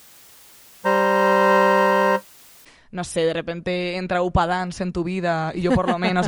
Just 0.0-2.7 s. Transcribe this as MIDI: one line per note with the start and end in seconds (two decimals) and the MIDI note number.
0.85 2.15 55
0.85 2.15 72
0.85 2.15 82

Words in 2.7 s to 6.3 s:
no sé, de repente entra Upa Dance en tu vida y yo por lo menos